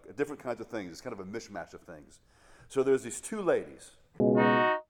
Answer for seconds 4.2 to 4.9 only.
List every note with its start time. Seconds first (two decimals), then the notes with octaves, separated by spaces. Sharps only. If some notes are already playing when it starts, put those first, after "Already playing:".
Already playing: C#2 B2 G#3
4.35 D#4 F#4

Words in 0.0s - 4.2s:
different kinds of things. It's kind of a mishmash of things. So there's these two ladies